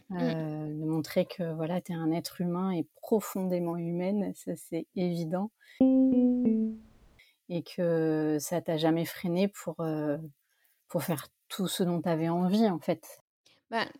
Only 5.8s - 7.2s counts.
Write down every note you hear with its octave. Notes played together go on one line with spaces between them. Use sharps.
C4
B3
A3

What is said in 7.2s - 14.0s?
et que ça t'a jamais freiné pour pour faire tout ce dont tu avais envie, en fait. Bah,